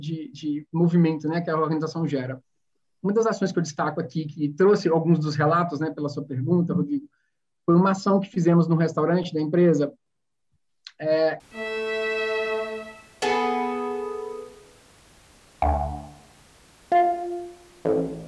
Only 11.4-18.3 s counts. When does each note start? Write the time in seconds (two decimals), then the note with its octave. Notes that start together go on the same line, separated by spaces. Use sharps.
11.55 A3 E5
13.22 B3 G#4 A4
15.62 D2
16.92 F4
17.85 A1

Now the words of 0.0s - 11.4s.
de, de movimento, né, que a organização gera. Uma das ações que eu destaco aqui, que trouxe alguns dos relatos, né, pela sua pergunta, Rodrigo, foi uma ação que fizemos no restaurante da empresa, é,